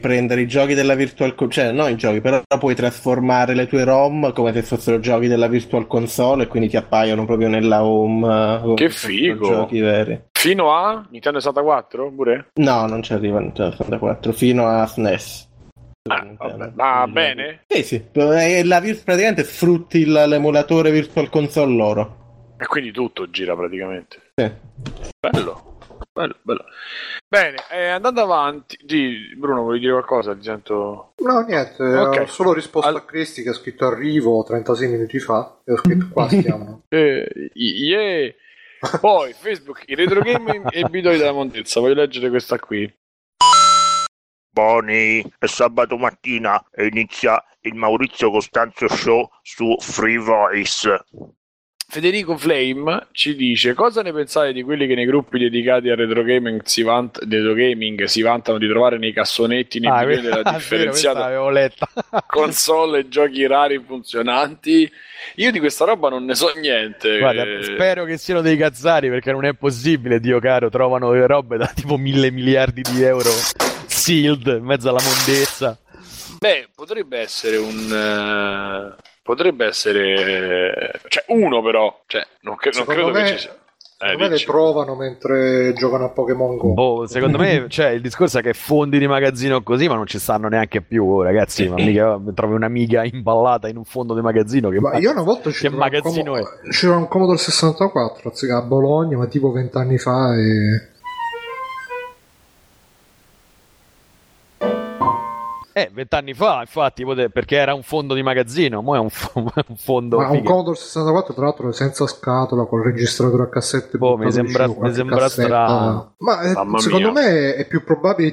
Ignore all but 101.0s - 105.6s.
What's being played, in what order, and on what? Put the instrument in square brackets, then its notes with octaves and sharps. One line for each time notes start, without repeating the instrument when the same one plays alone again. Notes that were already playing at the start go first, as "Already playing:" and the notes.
[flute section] B5
A#5
A#4
C5
C6
G6
B4
[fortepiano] A3 B3 D5
[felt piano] A#5 C6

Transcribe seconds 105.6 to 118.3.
Eh, vent'anni fa, infatti, perché era un fondo di magazzino, mo è un, fo- un fondo. Ma un figo. Commodore 64 tra l'altro senza scatola con il registratore a cassette Boh, mi sembra- mi sembra strano. Ma eh, secondo mia. me è più probabile